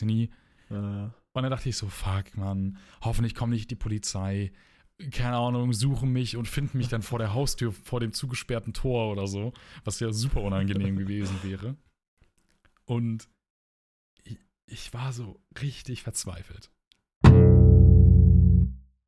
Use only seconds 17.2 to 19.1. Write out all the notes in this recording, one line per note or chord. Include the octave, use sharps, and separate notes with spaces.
B1 F2